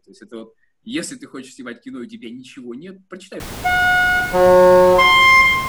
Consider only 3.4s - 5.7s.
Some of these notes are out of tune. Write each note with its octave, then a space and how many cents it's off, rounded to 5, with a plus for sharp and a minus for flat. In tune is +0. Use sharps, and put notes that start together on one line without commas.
F#5 -35
F#3 -30
C6 +15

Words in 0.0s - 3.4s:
То есть это вот, если ты хочешь снимать кино, и у тебя ничего нет, прочитай